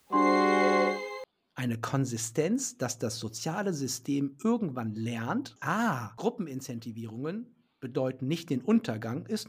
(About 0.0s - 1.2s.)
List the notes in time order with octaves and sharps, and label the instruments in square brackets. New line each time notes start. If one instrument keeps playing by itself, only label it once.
[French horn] G3 [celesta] D4 C6 [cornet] F#4 [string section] G#4 C5 C7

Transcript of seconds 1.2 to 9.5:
eine Konsistenz, dass das soziale System irgendwann lernt, ah, Gruppenincentivierungen bedeuten nicht den Untergang, ist